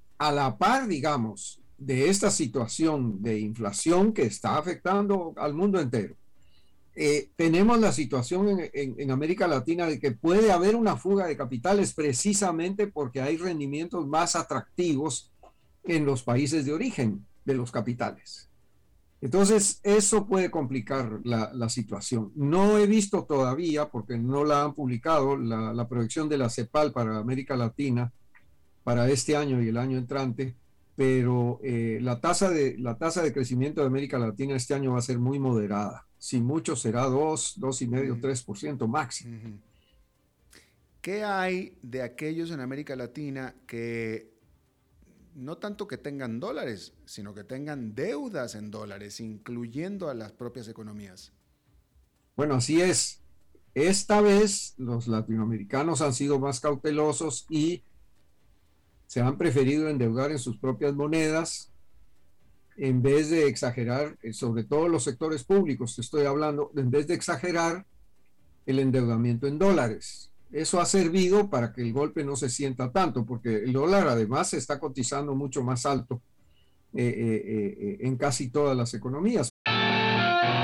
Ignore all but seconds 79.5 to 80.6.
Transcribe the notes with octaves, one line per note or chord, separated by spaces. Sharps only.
A#2 G3 A4
A4
F4
B2 F#3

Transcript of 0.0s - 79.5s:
a la par, digamos, de esta situación de inflación que está afectando al mundo entero, eh, tenemos la situación en, América Latina de que puede haber una fuga de capitales precisamente porque hay rendimientos más atractivos en los países de origen de los capitales. Entonces, eso puede complicar la, situación. No he visto todavía, porque no la han publicado, la, proyección de la CEPAL para América Latina para este año y el año entrante, pero eh, la, tasa de, la tasa de crecimiento de América Latina este año va a ser muy moderada si mucho será 2, 2,5, 3% máximo. ¿Qué hay de aquellos en América Latina que no tanto que tengan dólares, sino que tengan deudas en dólares, incluyendo a las propias economías? Bueno, así es. Esta vez los latinoamericanos han sido más cautelosos y se han preferido endeudar en sus propias monedas en vez de exagerar, eh, sobre todo los sectores públicos, estoy hablando, en vez de exagerar el endeudamiento en dólares. Eso ha servido para que el golpe no se sienta tanto, porque el dólar además está cotizando mucho más alto eh, eh, en casi todas las economías.